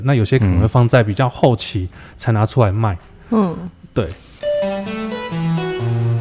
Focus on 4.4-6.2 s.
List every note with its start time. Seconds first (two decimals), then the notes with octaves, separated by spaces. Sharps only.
4.43 D5
4.62 G3
4.86 A3
5.12 B4
5.32 E3
5.57 F#4
5.80 A#2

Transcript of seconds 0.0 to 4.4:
那有些可能会放在比较后期才拿出来卖。嗯，对。